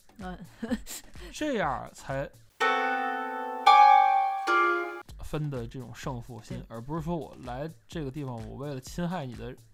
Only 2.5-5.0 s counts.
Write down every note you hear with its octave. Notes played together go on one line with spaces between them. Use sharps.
B3 C4 F#4 A4
C#5 G5 G#5 D6
F4 G#4 D5